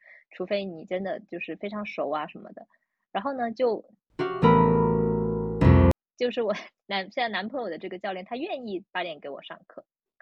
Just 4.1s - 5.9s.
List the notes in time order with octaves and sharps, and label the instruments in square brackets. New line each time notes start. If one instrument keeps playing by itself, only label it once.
[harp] F#4 G4 F5
A1 A3 B3 A#4 B5
C2 F2